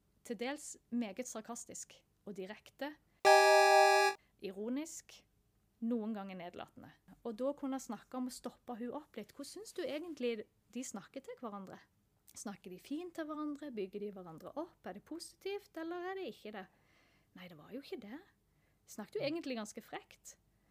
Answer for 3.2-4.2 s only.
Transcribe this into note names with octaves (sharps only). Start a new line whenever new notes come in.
G4 D#5 G5 G#5 A#5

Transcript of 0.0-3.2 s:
til dels meget sarkastisk og direkte